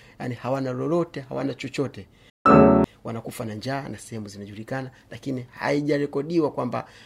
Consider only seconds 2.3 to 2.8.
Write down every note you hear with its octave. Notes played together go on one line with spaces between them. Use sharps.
E2 C#3 F#3 A3 C#4 E6